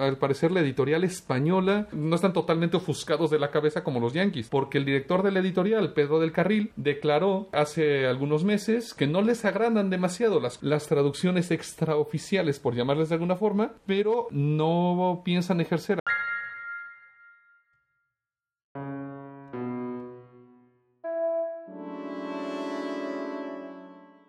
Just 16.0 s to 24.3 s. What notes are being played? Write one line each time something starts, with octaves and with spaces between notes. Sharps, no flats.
F6 G#6 A#6 C7
C#3
B2
E4
F#3 G#3 A3 C#4 D4 E4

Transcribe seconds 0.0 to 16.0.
parecer la editorial española no están totalmente ofuscados de la cabeza como los yankees, porque el director de la editorial, Pedro del Carril, declaró hace algunos meses que no les agradan demasiado las, las traducciones extraoficiales, por llamarles de alguna forma, pero no piensan ejercer